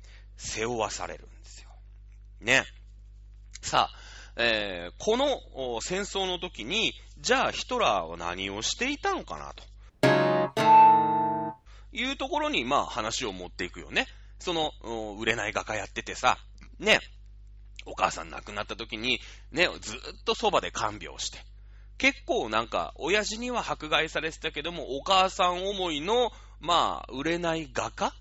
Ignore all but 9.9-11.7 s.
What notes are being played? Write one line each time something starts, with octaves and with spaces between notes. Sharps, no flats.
C#3 F#3 G#3 D#4 F4
A2 D#3 A3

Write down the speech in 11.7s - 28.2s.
いうところに、まあ話を持っていくよね。その、売れない画家やっててさ、ね、お母さん亡くなった時に、ね、ずっとそばで看病して。結構なんか、親父には迫害されてたけども、お母さん思いの、まあ、売れない画家？